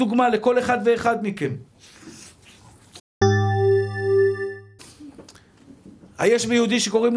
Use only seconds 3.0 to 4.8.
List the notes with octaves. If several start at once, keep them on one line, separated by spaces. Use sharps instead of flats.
G#2 G4 A6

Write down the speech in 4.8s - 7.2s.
יש ביהודי שקוראים